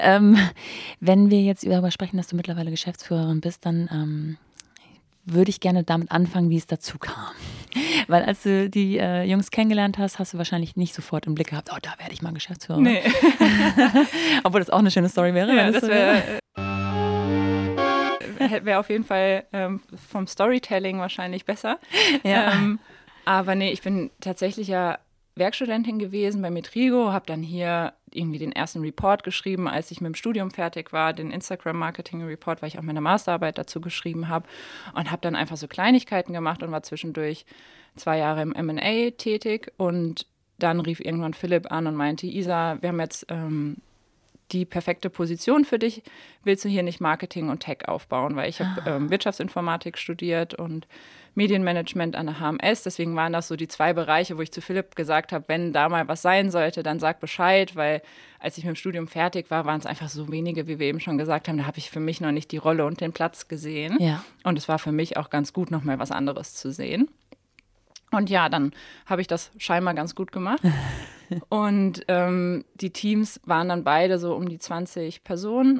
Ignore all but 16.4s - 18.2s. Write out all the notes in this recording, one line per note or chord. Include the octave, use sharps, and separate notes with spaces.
G2 E6
G#4
D4 A#4
C#4 F4 G4 C#5 C#6